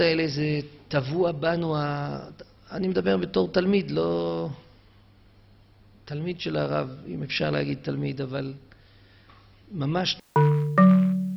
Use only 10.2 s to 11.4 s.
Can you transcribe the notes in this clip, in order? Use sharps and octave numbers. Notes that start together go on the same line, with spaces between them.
D3
F#3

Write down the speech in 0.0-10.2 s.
האלה זה טבוע בנו, ה... אני מדבר בתור תלמיד, לא תלמיד של הרב, אם אפשר להגיד תלמיד, אבל ממש